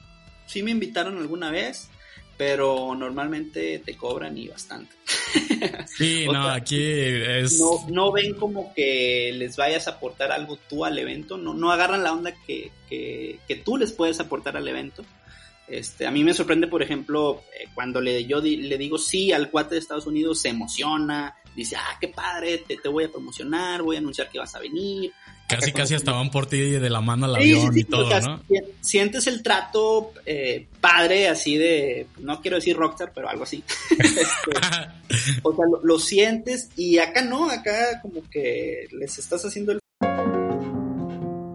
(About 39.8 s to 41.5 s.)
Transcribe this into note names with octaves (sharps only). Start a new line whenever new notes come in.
F#2 C#5 F5
A#4 C#5
F#2
F#4 A#4
C3 G#4
C2
F3
F3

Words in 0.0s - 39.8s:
sí me invitaron alguna vez, pero normalmente te cobran y bastante. Sí, no, aquí es... No, ven como que les vayas a aportar algo tú al evento, no, no agarran la onda que, que, tú les puedes aportar al evento. Este, a mí me sorprende, por ejemplo, eh, cuando le, yo le digo sí al cuate de Estados Unidos, se emociona, dice, ah, qué padre, te, te voy a promocionar, voy a anunciar que vas a venir, Casi, casi estaban por ti de la mano al avión y todo, ¿no? Sientes el trato eh, padre, así de, no quiero decir rockstar, pero algo así. Este, o sea, lo, sientes y acá no, acá como que les estás haciendo el